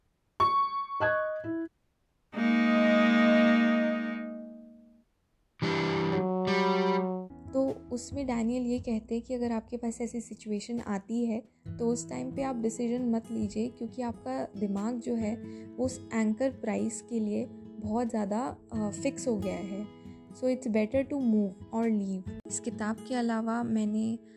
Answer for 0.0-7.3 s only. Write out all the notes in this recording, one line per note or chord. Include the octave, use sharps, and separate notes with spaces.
C#6
D#5 F#6 G#6
E4
G#3 A#3 D#4
E3 G3 D4
F#3
G3